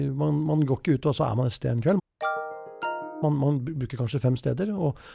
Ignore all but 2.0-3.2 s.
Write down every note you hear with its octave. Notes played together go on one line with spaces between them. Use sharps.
A#4 D#5 G5 D6 F6
A#4
C5
G#4
F4 D#5 A#5 F6
D#4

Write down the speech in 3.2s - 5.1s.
Man, man bruker kanskje fem steder. Og